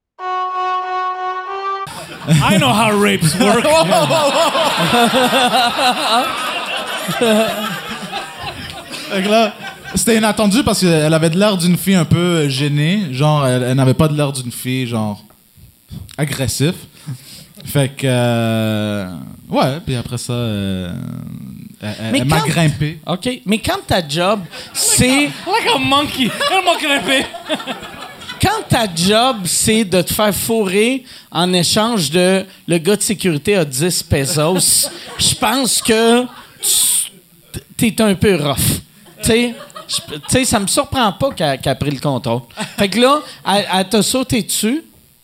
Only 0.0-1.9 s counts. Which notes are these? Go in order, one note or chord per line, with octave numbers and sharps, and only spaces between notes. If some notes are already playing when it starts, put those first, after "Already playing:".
F#4
F#4
F#4
F#4
G4